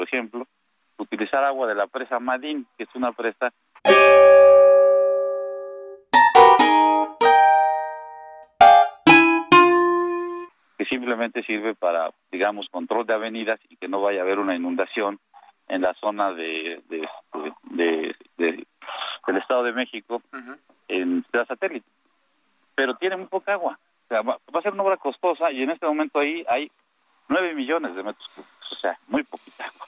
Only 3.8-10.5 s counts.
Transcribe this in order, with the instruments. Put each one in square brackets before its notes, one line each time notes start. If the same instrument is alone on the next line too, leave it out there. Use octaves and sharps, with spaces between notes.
[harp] G4 C#5 D#5 G#5
[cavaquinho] A5 A#5
F#4 G4 A#4 B4
D#4 G#4 A#4
A#4 D#5 G5
G#4 D5 F5 G5
[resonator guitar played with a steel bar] E4 G#5
F4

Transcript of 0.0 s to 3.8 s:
ejemplo utilizar agua de la presa Madín, que es una presa